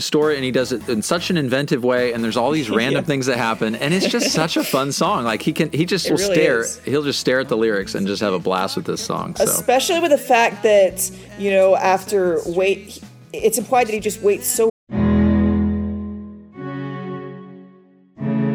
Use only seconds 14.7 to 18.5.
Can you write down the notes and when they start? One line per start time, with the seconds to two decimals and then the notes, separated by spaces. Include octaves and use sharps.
14.93 E2 B2 G#3
16.55 C#3 F#3 C#4 F#4
18.19 C#3 E3 A3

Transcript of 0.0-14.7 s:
a story and he does it in such an inventive way, and there's all these random Yeah. things that happen, and it's just such a fun song. Like he can, he just It will really stare. is. He'll just stare at the lyrics and just have a blast with this song. So especially with the fact that you know after wait it's implied that he just waits so